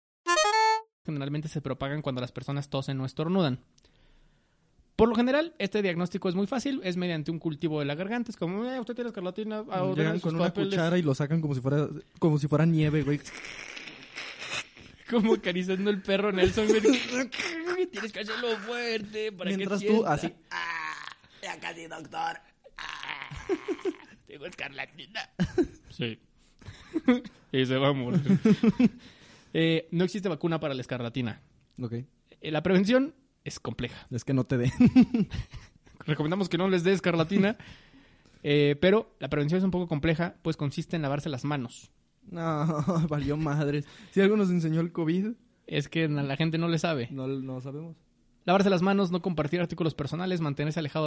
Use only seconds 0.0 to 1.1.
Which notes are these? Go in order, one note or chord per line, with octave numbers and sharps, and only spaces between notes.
F4
D#5
G#4
A4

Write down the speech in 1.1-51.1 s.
generalmente se propagan cuando las personas tosen o estornudan. Por lo general, este diagnóstico es muy fácil, es mediante un cultivo de la garganta, es como, eh, usted tiene escarlatina, ahora Llegan con una papeles". cuchara y lo sacan como si fuera como si fuera nieve, güey. como acariciando el perro Nelson, güey. tienes que hacerlo fuerte para Mientras que tú, sienta. así. Ah, ya casi, doctor. Ah, tengo escarlatina. Sí. y se va a morir. Eh, no existe vacuna para la escarlatina. Ok. Eh, la prevención es compleja. Es que no te dé. Recomendamos que no les dé escarlatina. eh, pero la prevención es un poco compleja, pues consiste en lavarse las manos. no, valió madres. Si algo nos enseñó el COVID, Es que la gente no le sabe. no, no sabemos. Lavarse las manos, no compartir artículos personales, mantenerse alejado